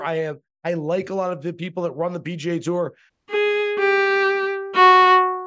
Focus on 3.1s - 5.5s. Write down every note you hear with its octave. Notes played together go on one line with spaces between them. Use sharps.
G#4
G4
F#4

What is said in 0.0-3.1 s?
I am I like a lot of the people that run the PGA Tour.